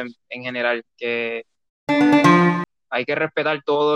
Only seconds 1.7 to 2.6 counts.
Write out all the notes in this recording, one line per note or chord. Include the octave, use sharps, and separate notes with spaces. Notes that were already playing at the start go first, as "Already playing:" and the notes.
D4
B3
D4
F3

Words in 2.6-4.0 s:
hay que respetar todos